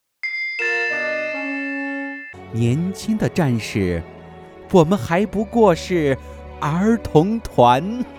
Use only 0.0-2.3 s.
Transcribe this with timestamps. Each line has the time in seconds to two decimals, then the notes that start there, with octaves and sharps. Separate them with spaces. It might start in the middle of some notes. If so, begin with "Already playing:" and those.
0.23 C7
0.59 F4 A#4 A6 E7
0.89 B2 D4 D#5
1.34 C#4